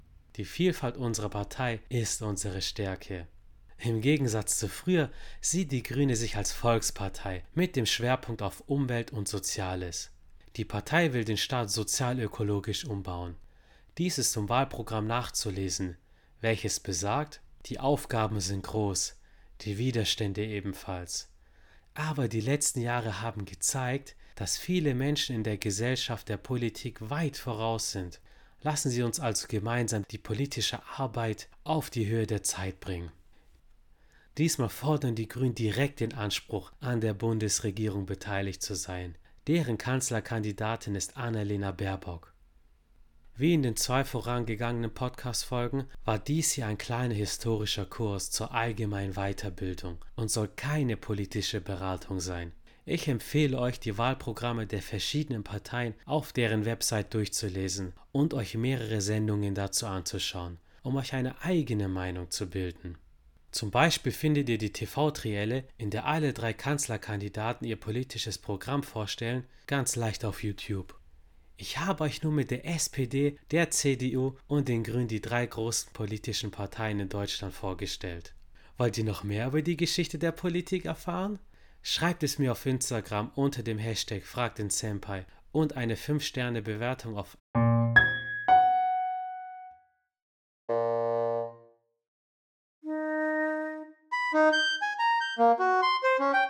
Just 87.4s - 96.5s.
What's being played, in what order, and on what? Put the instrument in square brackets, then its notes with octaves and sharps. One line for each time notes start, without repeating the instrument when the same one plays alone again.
[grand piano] A#2
G#6
F#5
[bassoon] A#2
[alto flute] D#4
[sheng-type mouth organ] B5
D#4
G6
G#5
A#5
G6
A#3
F#4
C6
C5
C#4
G5